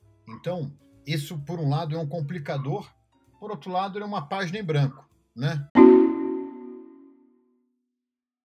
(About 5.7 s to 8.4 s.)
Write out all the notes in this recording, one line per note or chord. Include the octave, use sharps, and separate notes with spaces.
B3 C#4 E4 F#4